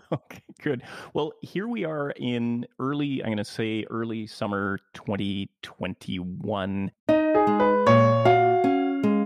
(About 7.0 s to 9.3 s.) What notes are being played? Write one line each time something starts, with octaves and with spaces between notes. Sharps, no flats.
D#4 D#5
G#4
G#3
B4
A#2 C#5
F#4 F5
C#4
G#3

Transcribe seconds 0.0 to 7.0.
Okay, good. Well, here we are in early, I'm going to say early summer 2021.